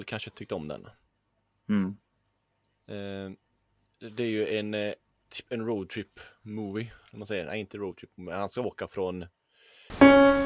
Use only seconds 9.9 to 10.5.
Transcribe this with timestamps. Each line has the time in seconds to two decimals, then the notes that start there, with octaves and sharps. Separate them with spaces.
10.01 C#4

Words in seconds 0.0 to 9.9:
kanske tyckt om den. Mm. Eh, det är ju en, eh, typ en roadtrip movie, om man säger. Nej, inte roadtrip, men han ska åka från